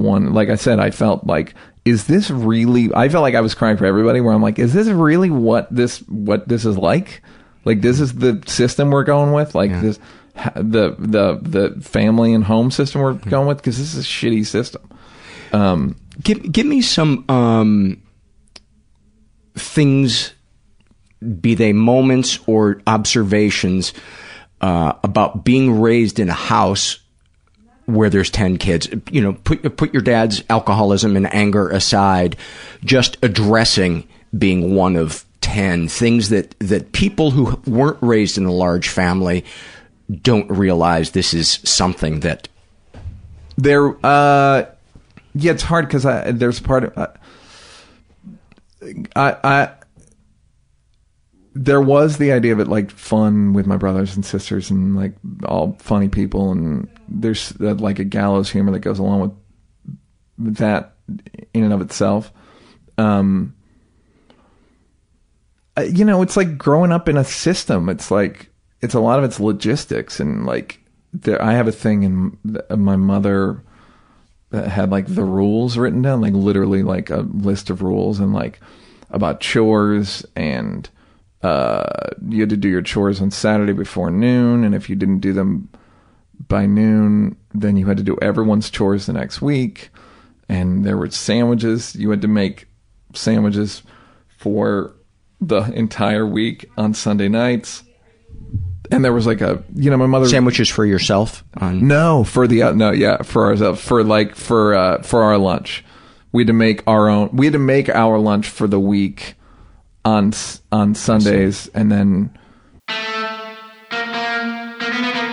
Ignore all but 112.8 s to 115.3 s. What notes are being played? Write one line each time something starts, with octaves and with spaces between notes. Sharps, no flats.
A3
A#3
A#3
A#3
B3
B3
A#3